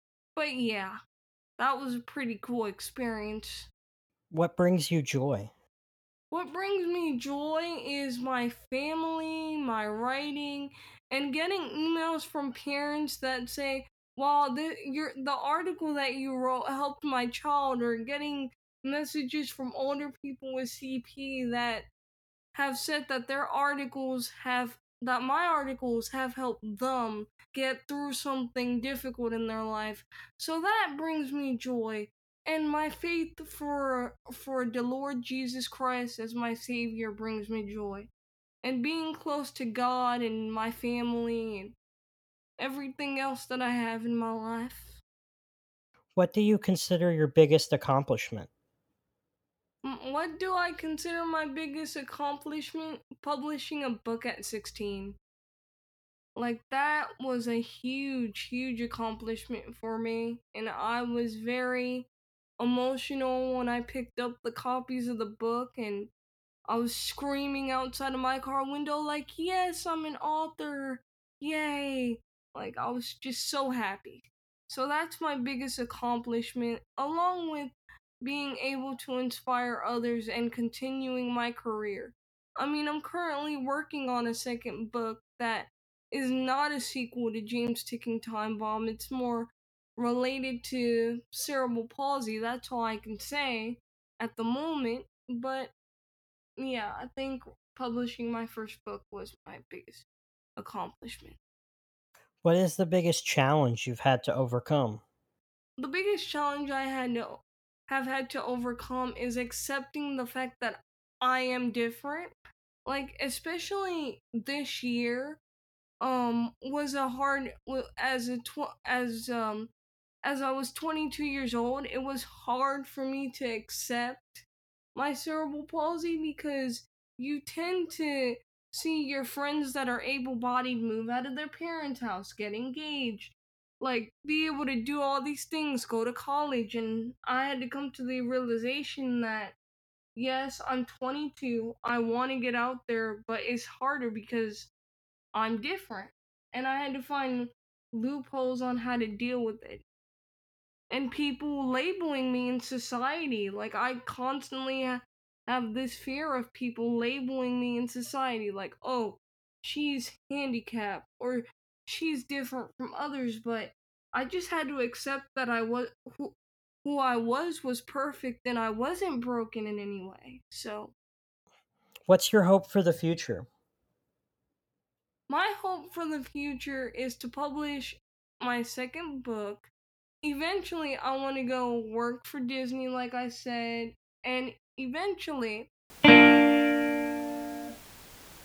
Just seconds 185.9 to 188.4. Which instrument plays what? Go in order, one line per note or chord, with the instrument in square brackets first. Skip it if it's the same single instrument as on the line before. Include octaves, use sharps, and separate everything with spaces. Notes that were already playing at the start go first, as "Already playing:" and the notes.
[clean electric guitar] A#3 D4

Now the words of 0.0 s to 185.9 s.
But yeah, that was a pretty cool experience. What brings you joy? What brings me joy is my family, my writing, and getting emails from parents that say, "Wow, the your the article that you wrote helped my child," or getting messages from older people with CP that have said that their articles have that my articles have helped them get through something difficult in their life. So that brings me joy and my faith for for the Lord Jesus Christ as my savior brings me joy. And being close to God and my family and everything else that I have in my life. What do you consider your biggest accomplishment? What do I consider my biggest accomplishment? Publishing a book at 16. Like, that was a huge, huge accomplishment for me. And I was very emotional when I picked up the copies of the book and I was screaming outside of my car window, like, yes, I'm an author. Yay. Like, I was just so happy. So that's my biggest accomplishment, along with being able to inspire others and continuing my career. I mean, I'm currently working on a second book that is not a sequel to James Ticking Time Bomb. It's more related to cerebral palsy. That's all I can say at the moment. But yeah, I think publishing my first book was my biggest accomplishment. What is the biggest challenge you've had to overcome? The biggest challenge I had to have had to overcome is accepting the fact that I am different. Like especially this year um was a hard as a tw- as um as I was 22 years old, it was hard for me to accept my cerebral palsy because you tend to see your friends that are able bodied move out of their parents' house, get engaged, like be able to do all these things, go to college, and I had to come to the realization that yes, I'm 22, I want to get out there, but it's harder because I'm different, and I had to find loopholes on how to deal with it. And people labeling me in society, like I constantly ha- have this fear of people labeling me in society, like, oh, she's handicapped, or she's different from others, but I just had to accept that I was who, who I was was perfect and I wasn't broken in any way. So, what's your hope for the future? My hope for the future is to publish my second book. Eventually, I want to go work for Disney, like I said, and eventually,